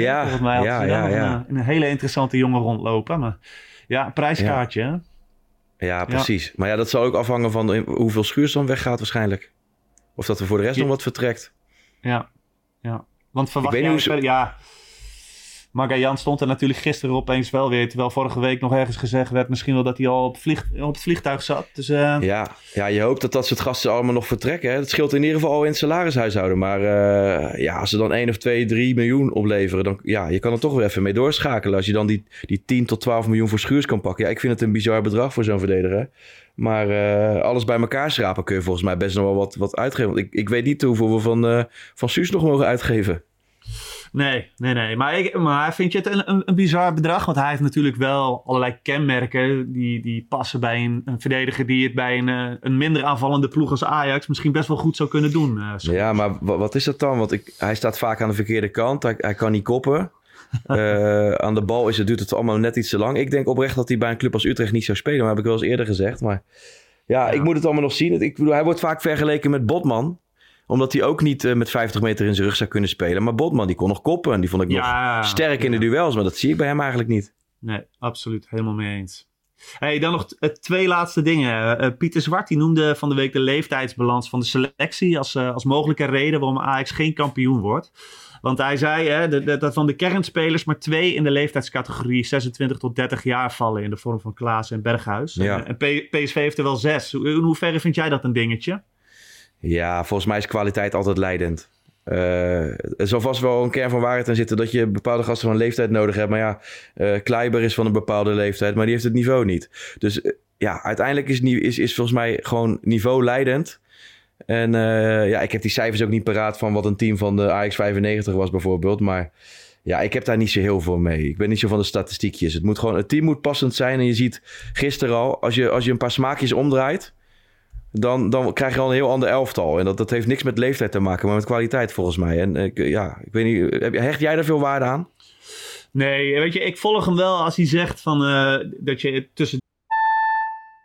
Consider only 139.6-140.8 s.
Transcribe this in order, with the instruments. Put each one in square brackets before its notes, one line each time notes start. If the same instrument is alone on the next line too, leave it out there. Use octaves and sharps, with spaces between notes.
[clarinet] A5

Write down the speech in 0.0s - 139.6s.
Ja, volgens mij had ja, ja, ja. Een, een hele interessante jongen rondlopen. Maar ja, prijskaartje. Ja, precies. Maar ja, dat zal ook afhangen van hoeveel Schuurs dan weggaat waarschijnlijk. Of dat er voor de rest nog wat vertrekt. Ja, ja. Want verwacht jij... ze- Ja, Magajan stond er natuurlijk gisteren opeens wel weer. Terwijl vorige week nog ergens gezegd werd misschien wel dat hij al op, op het vliegtuig zat. Dus eh, Ja, ja, je hoopt dat dat soort gasten allemaal nog vertrekken. Hè? Dat scheelt in ieder geval al in het salarishuishouden. Maar eh, ja, als ze dan 1 of 2, 3 miljoen opleveren, dan ja, je kan er toch weer even mee doorschakelen. Als je dan die, die 10 tot 12 miljoen voor Schuurs kan pakken. Ja, ik vind het een bizar bedrag voor zo'n verdediger. Maar eh, alles bij elkaar schrapen kun je volgens mij best nog wel wat, wat uitgeven. Want ik, ik weet niet hoeveel we van, van Suus nog mogen uitgeven. Nee, nee, nee. Maar, ik, maar vind je het een, een, een bizar bedrag? Want hij heeft natuurlijk wel allerlei kenmerken die, die passen bij een, een verdediger die het bij een, eh, een minder aanvallende ploeg als Ajax misschien best wel goed zou kunnen doen. eh. Ja, maar wa- wat is dat dan? Want ik, hij staat vaak aan de verkeerde kant. Hij, hij kan niet koppen. Eh, aan de bal is het, duurt het allemaal net iets te lang. Ik denk oprecht dat hij bij een club als Utrecht niet zou spelen. Maar heb ik wel eens eerder gezegd. Maar ja, Ja. ik moet het allemaal nog zien. Ik bedoel, hij wordt vaak vergeleken met Botman. Omdat hij ook niet eh, met 50 meter in zijn rug zou kunnen spelen. Maar Botman, die kon nog koppen. En die vond ik Ja, nog sterk in de duels. Maar dat zie ik bij hem eigenlijk niet. Nee, absoluut. Helemaal mee eens. Hey, dan nog eh, twee laatste dingen. Eh, Pieter Zwart die noemde van de week de leeftijdsbalans van de selectie als, als mogelijke reden waarom Ajax geen kampioen wordt. Want hij zei hè, dat- van de kernspelers maar twee in de leeftijdscategorie 26 tot 30 jaar vallen in de vorm van Klaas en Berghuis. Ja. En, en PSV heeft er wel zes. Hoe- In hoeverre vind jij dat een dingetje? Ja, volgens mij is kwaliteit altijd leidend. Eh, er zal vast wel een kern van waarheid in zitten dat je bepaalde gasten van leeftijd nodig hebt. Maar ja, eh Kleiber is van een bepaalde leeftijd, maar die heeft het niveau niet. Dus eh, ja, uiteindelijk is, is, is volgens mij gewoon niveau leidend. En ja, ik heb die cijfers ook niet paraat van wat een team van de AX 95 was bijvoorbeeld. Maar ja, ik heb daar niet zo heel veel mee. Ik ben niet zo van de statistiekjes. Het, moet gewoon, het team moet passend zijn. En je ziet gisteren al, als je, als je een paar smaakjes omdraait dan, dan krijg je al een heel ander elftal. En dat, dat heeft niks met leeftijd te maken, maar met kwaliteit volgens mij. En ik, ja, ik weet niet, hecht jij daar veel waarde aan? Nee, weet je, ik volg hem wel als hij zegt van, uh, dat je tussen